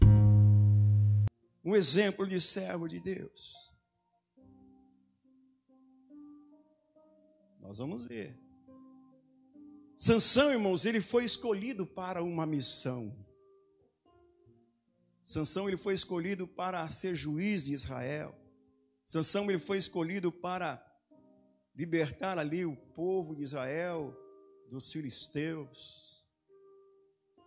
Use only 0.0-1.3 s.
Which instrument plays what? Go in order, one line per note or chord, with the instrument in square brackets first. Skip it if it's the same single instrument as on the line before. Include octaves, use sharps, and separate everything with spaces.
[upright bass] G#2